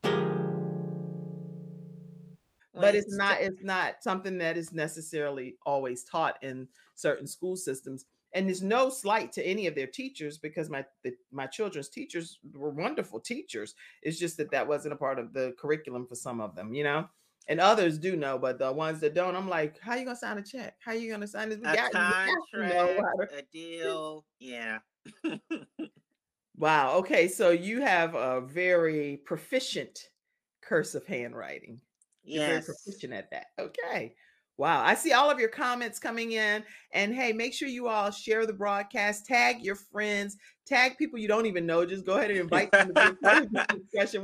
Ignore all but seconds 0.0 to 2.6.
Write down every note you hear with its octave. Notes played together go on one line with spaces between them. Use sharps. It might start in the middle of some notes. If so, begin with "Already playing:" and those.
D3 F3 G#3 G4 G#4 A#4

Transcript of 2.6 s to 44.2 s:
But it's it's not it's not something that is necessarily always taught in certain school systems and there's no slight to any of their teachers because my the, my children's teachers were wonderful teachers it's just that that wasn't a part of the curriculum for some of them you know and others do know but the ones that don't i'm like how you gonna sign a check how are you gonna sign this We a got- contract, a deal. Yeah. wow okay so you have a very proficient cursive handwriting You're very yes. proficient at that. Okay. Wow. I see all of your comments coming in. And hey, make sure you all share the broadcast, tag your friends, tag people you don't even know. Just go ahead and invite them to be a part of this discussion.